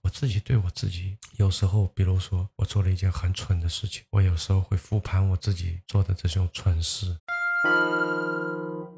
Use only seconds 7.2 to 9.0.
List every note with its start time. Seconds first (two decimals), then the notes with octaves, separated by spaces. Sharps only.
7.29 F5 F6
7.64 D#3 F3 B5